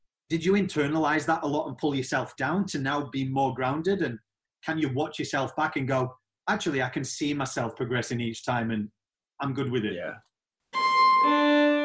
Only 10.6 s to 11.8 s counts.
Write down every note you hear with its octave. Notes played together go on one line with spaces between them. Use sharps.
C6
D4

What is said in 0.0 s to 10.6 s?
did you internalize that a lot and pull yourself down to now be more grounded? And can you watch yourself back and go, actually I can see myself progressing each time and I'm good with it. Yeah.